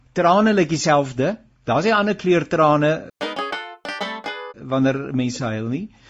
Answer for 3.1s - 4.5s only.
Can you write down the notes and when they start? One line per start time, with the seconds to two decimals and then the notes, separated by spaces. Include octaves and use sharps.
3.21 G#3 B3 D#4 A#4
3.36 C#4 G#4
3.52 F4 A4 F#5
3.85 D4 G4
4.01 G3 A3 C4 A4 B5
4.24 D4 G#4 B4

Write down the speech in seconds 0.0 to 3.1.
Trane lyk dieselfde. Daar's nie ander kleur trane